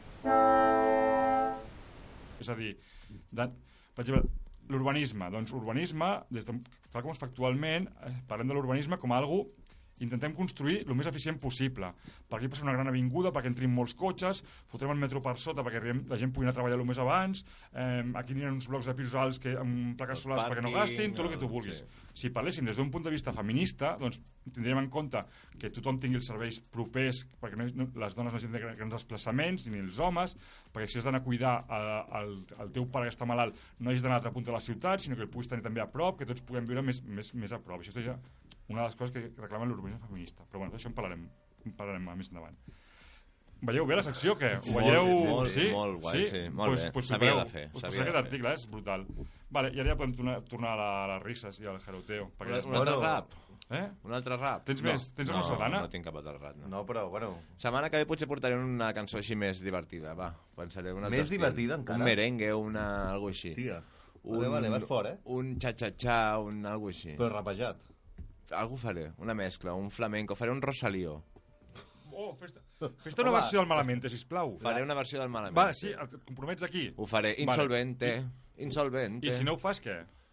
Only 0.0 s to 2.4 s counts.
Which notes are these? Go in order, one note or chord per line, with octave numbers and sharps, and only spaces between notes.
A2 C4